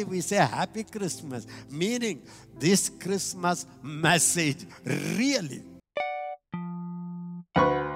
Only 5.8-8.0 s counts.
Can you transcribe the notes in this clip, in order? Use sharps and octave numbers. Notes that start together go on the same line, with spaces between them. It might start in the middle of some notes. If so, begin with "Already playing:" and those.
D5 F#5
F3
D2 B4 F#5 C#6